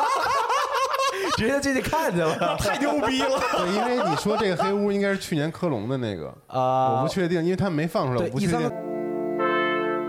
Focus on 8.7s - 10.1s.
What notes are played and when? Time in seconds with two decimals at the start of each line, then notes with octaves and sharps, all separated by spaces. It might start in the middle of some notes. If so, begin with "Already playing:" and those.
Already playing: D3 F3 A3
9.38 A4 C5